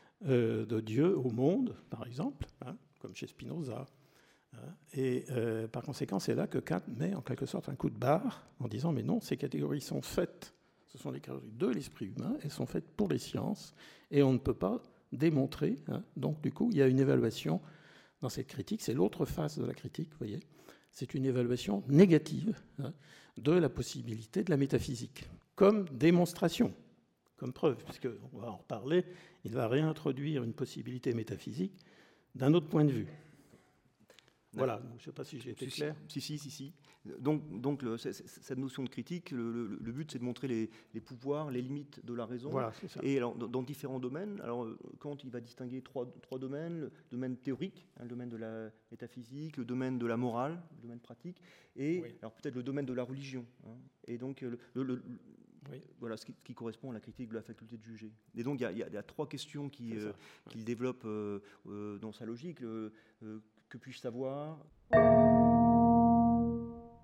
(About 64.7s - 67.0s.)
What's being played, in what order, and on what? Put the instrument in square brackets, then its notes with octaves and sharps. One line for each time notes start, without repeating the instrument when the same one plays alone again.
[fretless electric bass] E2 B2 D#3 [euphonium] A#3 [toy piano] G#4 E5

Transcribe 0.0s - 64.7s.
de Dieu au monde, par exemple, comme chez Spinoza. Hein. Et euh, par conséquent, c'est là que Kant met en quelque sorte un coup de barre en disant mais non, ces catégories sont faites, ce sont les catégories de l'esprit humain, elles sont faites pour les sciences, et on ne peut pas démontrer. Hein. Donc du coup, il y a une évaluation dans cette critique, c'est l'autre face de la critique, vous voyez. C'est une évaluation négative hein, de la possibilité de la métaphysique, comme démonstration, comme preuve, puisqu'on va en reparler, il va réintroduire une possibilité métaphysique d'un autre point de vue. Voilà, je ne sais pas si j'ai été clair. Si, si, si, si. Donc, donc cette notion de critique, le, but, c'est de montrer les, pouvoirs, les limites de la raison. Voilà, c'est ça. Et alors, dans, différents domaines, alors Kant, il va distinguer trois, trois domaines le domaine théorique, hein, le domaine de la métaphysique, le domaine de la morale, le domaine pratique, et alors peut-être le domaine de la religion. Hein. Et donc, le, voilà ce qui, correspond à la critique de la faculté de juger. Et donc, il y a, trois questions qu'il qui développe euh, euh, dans sa logique que puis-je savoir?